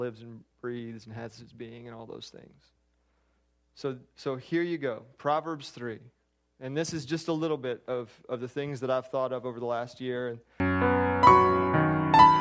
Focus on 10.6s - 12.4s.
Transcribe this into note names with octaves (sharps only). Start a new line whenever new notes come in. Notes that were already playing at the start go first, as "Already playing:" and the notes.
Already playing: F#2
B3
B5
F#3 C#6
D#3
A5
B5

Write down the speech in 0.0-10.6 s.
lives and breathes and has its being and all those things. So, so here you go Proverbs 3. And this is just a little bit of, of the things that I've thought of over the last year and